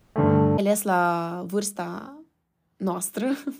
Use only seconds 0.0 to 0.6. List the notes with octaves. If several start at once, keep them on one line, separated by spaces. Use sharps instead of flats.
G2 D3 A3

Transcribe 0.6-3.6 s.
ales la vârsta noastră,